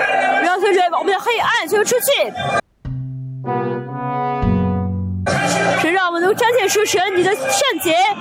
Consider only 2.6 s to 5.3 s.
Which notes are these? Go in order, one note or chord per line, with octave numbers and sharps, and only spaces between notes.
C3
A#2 G3 B3
C#3 B3
F#2 A#2